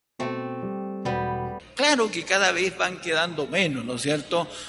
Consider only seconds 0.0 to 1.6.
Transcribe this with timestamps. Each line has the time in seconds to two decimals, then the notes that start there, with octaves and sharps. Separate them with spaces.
0.19 B2 A3 C4
0.63 G3
1.05 E1 G3 B3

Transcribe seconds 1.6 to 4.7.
Claro que cada vez van quedando menos, ¿no es cierto?